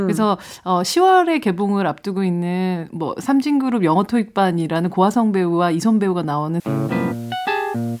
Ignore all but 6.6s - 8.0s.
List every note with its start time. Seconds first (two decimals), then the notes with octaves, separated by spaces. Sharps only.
6.66 A2 C#3
6.89 C2 F#2 A2 F3 A#3 B4
7.11 A#2
7.32 F#5
7.47 G4 G#4 A5
7.74 A#2